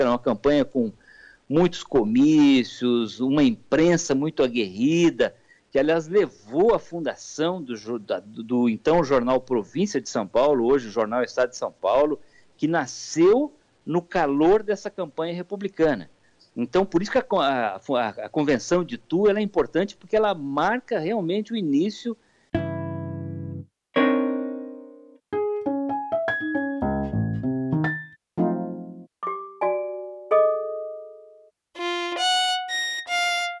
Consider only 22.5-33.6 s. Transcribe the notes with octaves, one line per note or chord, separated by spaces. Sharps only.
G2 C#3 E3 E4
C4 D4 D#4 A#4 C#5
G#4
C#4
G#5
E5
G#6
D#4
C#4
C#2
A1
C3
D#3
A6
F3 F#3 A3 C4 D#4 F4
G4 D6
F#4 D5 G#5
G#4 A4 D#5 D6 D#6
F4
F#5
A#6
F5